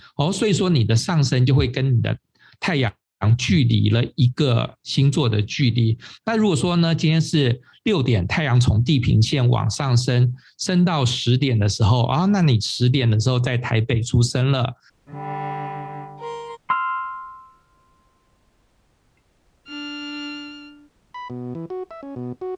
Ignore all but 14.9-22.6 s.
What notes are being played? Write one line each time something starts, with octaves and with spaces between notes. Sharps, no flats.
D3 G3
A#4 C6
C6 E6 F6
D4 F6
B5
B2
E3
F#4
E5
C#4
B2
F#4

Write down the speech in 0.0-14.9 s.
哦，所以说你的上升就会跟你的太阳距离了一个星座的距离。那如果说呢，今天是六点，太阳从地平线往上升，升到十点的时候啊，那你十点的时候在台北出生了，